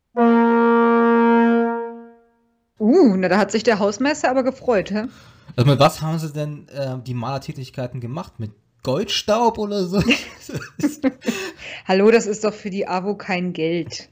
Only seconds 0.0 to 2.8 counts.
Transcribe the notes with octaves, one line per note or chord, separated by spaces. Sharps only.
A#3 A#4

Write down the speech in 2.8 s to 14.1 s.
Uh, na, da hat sich der Hausmeister aber gefreut, hä? Also mit was haben sie denn äh, die Malertätigkeiten gemacht? Mit Goldstaub oder so? Hallo, das ist doch für die AWO kein Geld.